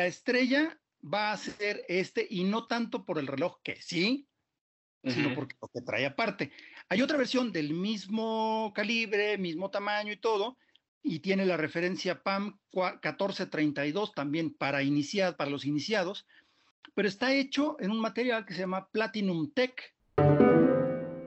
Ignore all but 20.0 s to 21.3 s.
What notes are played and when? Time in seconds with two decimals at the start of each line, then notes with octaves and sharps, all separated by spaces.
20.18 D3
20.29 D4
20.40 B3
20.51 E3
20.62 C4